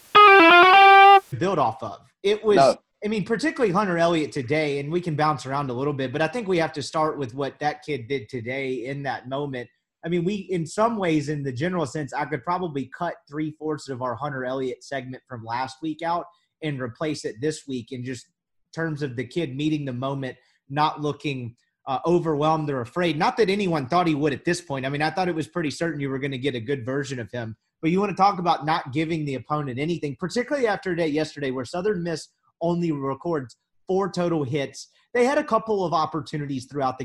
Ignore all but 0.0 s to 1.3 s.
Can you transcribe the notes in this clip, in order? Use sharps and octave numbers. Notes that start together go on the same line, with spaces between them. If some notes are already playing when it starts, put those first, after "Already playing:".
G#4
G4
E4
F4
F#4
G4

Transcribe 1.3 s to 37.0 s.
build off of. It was no. I mean, particularly Hunter Elliott today, and we can bounce around a little bit, but I think we have to start with what that kid did today in that moment. I mean, we, in some ways, in the general sense, I could probably cut three fourths of our Hunter Elliott segment from last week out and replace it this week in just terms of the kid meeting the moment not looking uh, overwhelmed or afraid. Not that anyone thought he would at this point. I mean, I thought it was pretty certain you were going to get a good version of him. But you want to talk about not giving the opponent anything, particularly after a day yesterday where Southern Miss only records four total hits. They had a couple of opportunities throughout the